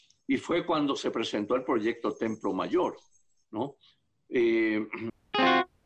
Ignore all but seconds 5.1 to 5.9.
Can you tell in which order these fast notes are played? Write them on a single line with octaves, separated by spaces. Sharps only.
G#4 C4 F4 F#4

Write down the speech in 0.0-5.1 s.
y fue cuando se presentó el proyecto Templo Mayor, ¿no? Eh,